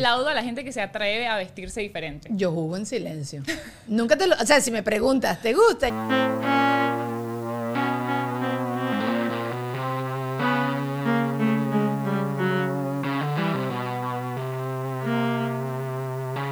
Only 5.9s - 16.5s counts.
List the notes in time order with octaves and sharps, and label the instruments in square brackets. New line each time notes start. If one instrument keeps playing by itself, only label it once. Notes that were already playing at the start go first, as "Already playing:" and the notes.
Already playing: [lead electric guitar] A2
[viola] C4
[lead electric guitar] A#2 [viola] C#4
[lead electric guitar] B2 [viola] C#4
[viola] C#4
C4
C4
[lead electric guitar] G#2
A2
A#2
A#2
B2
C3
[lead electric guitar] C#3 [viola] B3
[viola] A#3
A3
G#3
G3
F#3
[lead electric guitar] C#3
D3
[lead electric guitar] E3 [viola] G3
[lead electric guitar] C3
B2
C3
[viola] A#3
[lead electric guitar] C#3